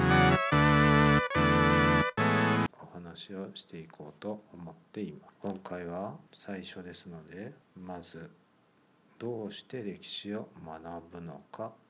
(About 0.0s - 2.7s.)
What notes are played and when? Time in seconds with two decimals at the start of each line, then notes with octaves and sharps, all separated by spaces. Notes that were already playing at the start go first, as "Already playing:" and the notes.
Already playing: E2 C#3 F#3
0.10 D5 F#5
0.31 C#5 E5
0.52 D2 D3 A3 B4 D5
1.30 C#5
1.35 E2 D3 A3 B4 D5
2.17 A2 E3 G#3 B3 A4 C#5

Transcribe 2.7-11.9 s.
お話をしていこうと思っています。今回は最初ですのでまずどうして歴史を学ぶのか